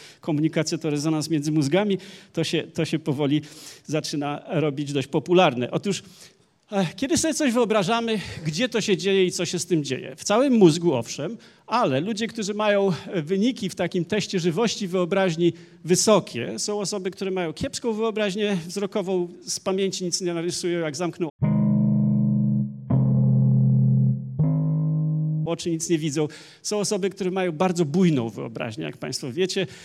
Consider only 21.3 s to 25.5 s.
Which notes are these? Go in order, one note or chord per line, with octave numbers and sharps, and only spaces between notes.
C3 D#3 G#3
C3 F3 G#3 C4
D#3 C4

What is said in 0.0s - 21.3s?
komunikacja to rezonans między mózgami, to się, to się powoli zaczyna robić dość popularne. Otóż kiedy sobie coś wyobrażamy, gdzie to się dzieje i co się z tym dzieje? W całym mózgu, owszem, ale ludzie, którzy mają e, wyniki w takim teście żywości wyobraźni wysokie, są osoby, które mają kiepską wyobraźnię wzrokową, z pamięci nic nie narysują, jak zamkną